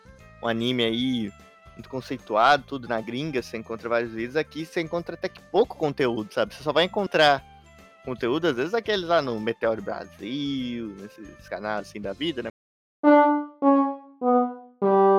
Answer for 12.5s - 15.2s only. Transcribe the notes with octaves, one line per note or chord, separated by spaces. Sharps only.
D4
C#4
B3
G3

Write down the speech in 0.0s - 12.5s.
um anime aí muito conceituado, tudo na gringa, você encontra vários vídeos, aqui você encontra até que pouco conteúdo, sabe? Você só vai encontrar conteúdo, às vezes aqueles lá no Meteoro Brasil, nesses canais assim da vida, né?